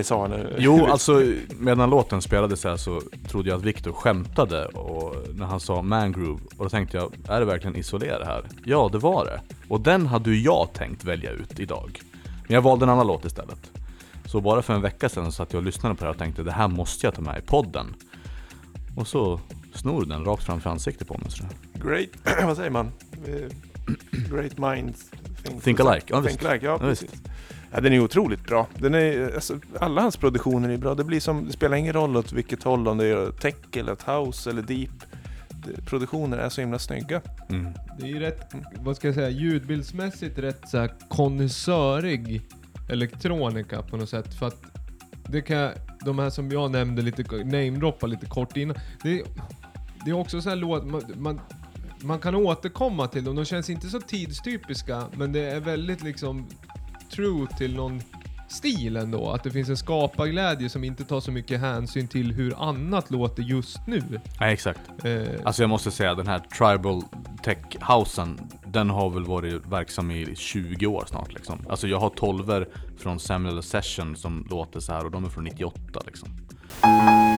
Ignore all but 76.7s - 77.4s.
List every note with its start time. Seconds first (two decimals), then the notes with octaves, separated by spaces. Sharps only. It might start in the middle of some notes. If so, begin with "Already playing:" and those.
76.83 A2 G#5
76.99 A2
77.07 G#5